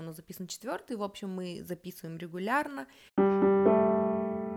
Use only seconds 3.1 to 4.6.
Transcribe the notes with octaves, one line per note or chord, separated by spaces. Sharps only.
G3
G3
A3